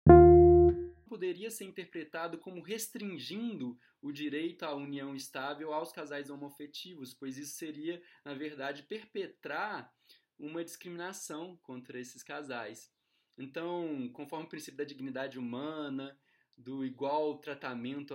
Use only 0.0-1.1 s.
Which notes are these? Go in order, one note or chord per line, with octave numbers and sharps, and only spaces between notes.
D#2 F4